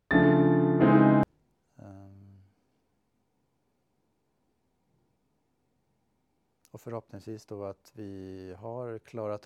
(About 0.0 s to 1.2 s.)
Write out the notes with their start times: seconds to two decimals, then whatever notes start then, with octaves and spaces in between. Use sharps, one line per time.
0.11 C#3 F3 A3 D4 A6
0.79 C#3 E3 G#3 C4 D#4